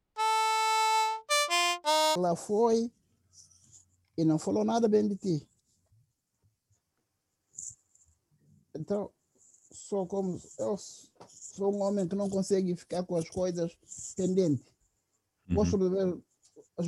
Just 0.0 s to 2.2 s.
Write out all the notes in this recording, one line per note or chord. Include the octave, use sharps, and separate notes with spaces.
A4
D5
F4
D#4